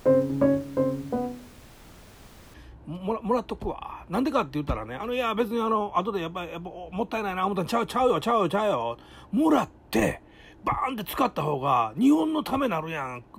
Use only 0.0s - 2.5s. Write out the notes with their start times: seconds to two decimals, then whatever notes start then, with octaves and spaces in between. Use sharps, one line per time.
0.06 C#3 C4 C5
0.29 C#3
0.41 C#4 C#5
0.54 C#3
0.77 C#3 C4 C5
1.01 C#3
1.12 B3 B4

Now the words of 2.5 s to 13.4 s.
もら、もらっとくわ。なんでかって言ったらね、あの、いや、別にあの、後でやっぱり、やっぱ、もったいないな、思ったら、ちゃう、ちゃうよ、ちゃうよ、ちゃうよ。もらって、バーンって使った方が、日本のためなるやん。